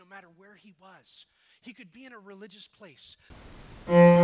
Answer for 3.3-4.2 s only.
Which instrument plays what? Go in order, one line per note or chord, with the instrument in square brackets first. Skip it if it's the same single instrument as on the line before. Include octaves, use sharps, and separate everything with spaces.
[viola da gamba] F3